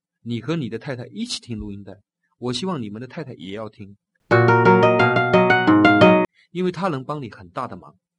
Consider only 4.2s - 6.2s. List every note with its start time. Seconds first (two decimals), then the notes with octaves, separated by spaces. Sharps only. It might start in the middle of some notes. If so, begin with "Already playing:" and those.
4.31 A#2 F#4
4.48 A#4
4.65 F#3 A#4
4.83 D#5
4.99 B2 F5
5.16 F5
5.33 F#3 D#5
5.50 F#5
5.67 G#2
5.85 F5
6.01 F#3 D#5